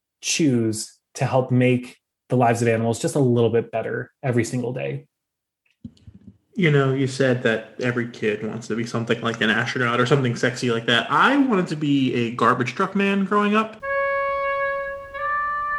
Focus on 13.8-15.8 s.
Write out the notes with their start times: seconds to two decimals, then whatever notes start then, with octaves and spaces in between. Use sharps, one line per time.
13.83 C#5
15.14 C#5
15.18 D5